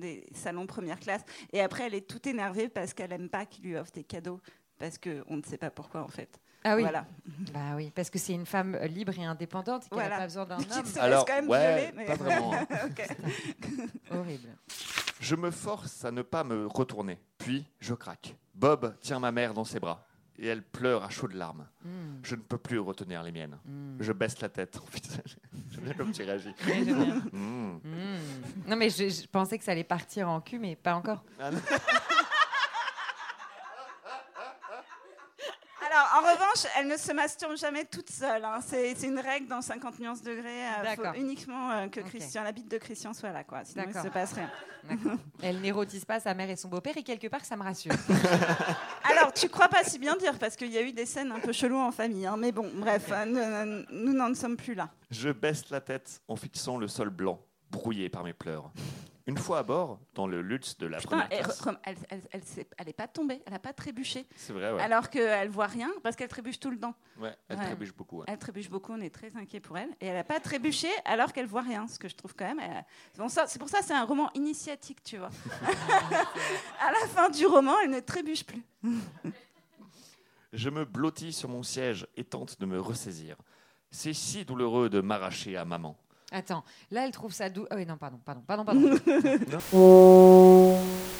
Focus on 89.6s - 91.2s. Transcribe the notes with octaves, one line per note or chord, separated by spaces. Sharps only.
F#3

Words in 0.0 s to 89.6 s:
des salons première classe. Et après, elle est toute énervée parce qu'elle aime pas qu'il lui offre des cadeaux. Parce qu'on ne sait pas pourquoi, en fait. Ah oui. Voilà. Bah oui, parce que c'est une femme euh, libre et indépendante et qu'elle n'a Voilà. pas besoin d'un homme. se Alors, laisse quand même ouais, violer. Mais... pas vraiment. hein. Horrible. Je me force à ne pas me retourner. Puis, je craque. Bob tient ma mère dans ses bras et elle pleure à chaudes larmes. Mm. Je ne peux plus retenir les miennes. Mm. Je baisse la tête. J'aime bien comme tu réagis. Ouais, j'aime bien. Mm. Mm. Non, mais je, je pensais que ça allait partir en cul, mais pas encore. Ah Alors, en revanche, elle ne se masturbe jamais toute seule. hein. C'est une règle dans 50 nuances degrés. Il D'accord. faut uniquement euh, que. Christian, la bite de Christian soit là. Quoi. Sinon, il ne se passe rien. Elle n'érotise pas sa mère et son beau-père, et quelque part, ça me rassure. Alors, tu crois pas si bien dire, parce qu'il y a eu des scènes un peu cheloues en famille. hein. Mais bon, bref, euh, nous- nous n'en sommes plus là. Je baisse la tête en fixant le sol blanc, brouillé par mes pleurs. Une fois à bord, dans le luxe de la Putain, première elle, classe. elle, elle, elle, s'est- elle est pas tombée, elle n'a pas trébuché. C'est vrai, ouais. Alors qu'elle voit rien, parce qu'elle trébuche tout le temps. Ouais, elle Ouais. trébuche beaucoup. ouais. Elle trébuche beaucoup, on est très inquiet pour elle. Et elle n'a pas trébuché alors qu'elle voit rien, ce que je trouve quand même. elle- C'est bon, ça- c'est pour ça que c'est un roman initiatique, tu vois. à la fin du roman, elle ne trébuche plus. Je me blottis sur mon siège et tente de me ressaisir. C'est si douloureux de m'arracher à maman. Attends, là, elle trouve ça dou... Ah oui, non, pardon, pardon, pardon, pardon. Non,